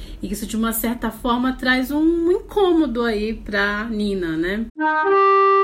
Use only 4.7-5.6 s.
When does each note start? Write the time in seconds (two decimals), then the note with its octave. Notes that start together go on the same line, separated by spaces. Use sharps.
4.79 D#4
5.04 G4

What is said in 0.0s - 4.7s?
E isso de uma certa forma traz um incômodo aí pra Nina, né?